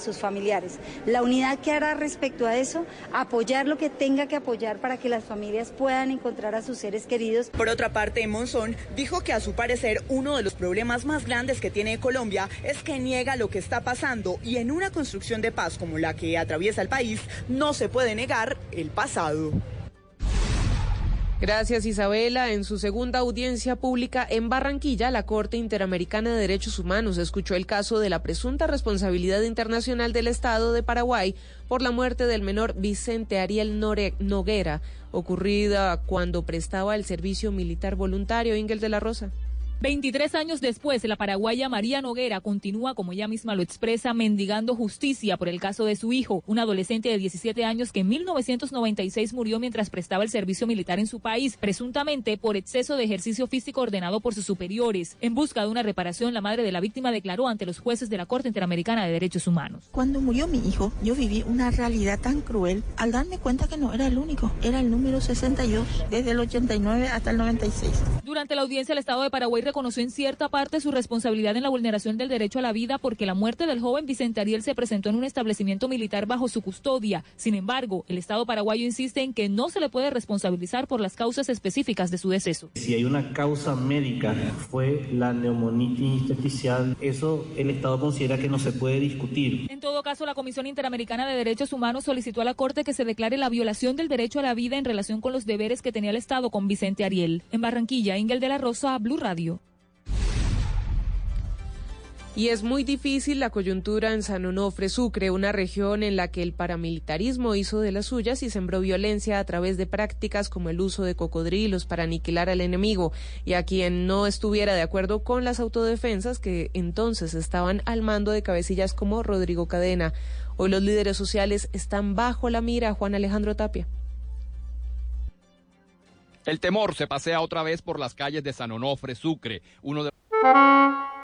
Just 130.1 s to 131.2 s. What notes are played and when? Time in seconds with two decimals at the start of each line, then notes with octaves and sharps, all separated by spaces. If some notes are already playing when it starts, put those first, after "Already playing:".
130.33 A4
130.43 C4
130.54 C#4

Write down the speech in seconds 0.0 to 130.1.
sus familiares. La unidad que hará respecto a eso, apoyar lo que tenga que apoyar para que las familias puedan encontrar a sus seres queridos. Por otra parte, Monzón dijo que a su parecer uno de los problemas más grandes que tiene Colombia es que niega lo que está pasando y en una construcción de paz como la que atraviesa el país no se puede negar el pasado. Gracias Isabela. En su segunda audiencia pública en Barranquilla, la Corte Interamericana de Derechos Humanos escuchó el caso de la presunta responsabilidad internacional del Estado de Paraguay por la muerte del menor Vicente Ariel Noguera, ocurrida cuando prestaba el servicio militar voluntario Ingel de la Rosa. 23 años después, la paraguaya María Noguera continúa, como ella misma lo expresa, mendigando justicia por el caso de su hijo, un adolescente de 17 años que en 1996 murió mientras prestaba el servicio militar en su país, presuntamente por exceso de ejercicio físico ordenado por sus superiores. En busca de una reparación, la madre de la víctima declaró ante los jueces de la Corte Interamericana de Derechos Humanos. Cuando murió mi hijo, yo viví una realidad tan cruel al darme cuenta que no era el único, era el número 62, desde el 89 hasta el 96. Durante la audiencia, el Estado de Paraguay reconoció en cierta parte su responsabilidad en la vulneración del derecho a la vida porque la muerte del joven Vicente Ariel se presentó en un establecimiento militar bajo su custodia. Sin embargo, el Estado paraguayo insiste en que no se le puede responsabilizar por las causas específicas de su deceso. Si hay una causa médica, fue la neumonitis intersticial, eso el Estado considera que no se puede discutir. En todo caso, la Comisión Interamericana de Derechos Humanos solicitó a la Corte que se declare la violación del derecho a la vida en relación con los deberes que tenía el Estado con Vicente Ariel. En Barranquilla, Ingel de la Rosa, Blue Radio. Y es muy difícil la coyuntura en San Onofre, Sucre, una región en la que el paramilitarismo hizo de las suyas y sembró violencia a través de prácticas como el uso de cocodrilos para aniquilar al enemigo y a quien no estuviera de acuerdo con las autodefensas que entonces estaban al mando de cabecillas como Rodrigo Cadena. Hoy los líderes sociales están bajo la mira, Juan Alejandro Tapia. El temor se pasea otra vez por las calles de San Onofre, Sucre, uno de